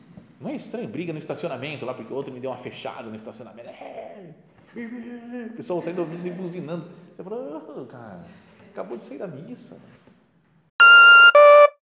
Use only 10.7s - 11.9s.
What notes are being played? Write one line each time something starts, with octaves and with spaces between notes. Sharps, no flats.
F6
D5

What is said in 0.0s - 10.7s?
não é estranho? Briga no estacionamento lá, porque o outro me deu uma fechada no estacionamento. É, o pessoal saindo da missa e buzinando. Você fala, oh, cara, acabou de sair da missa.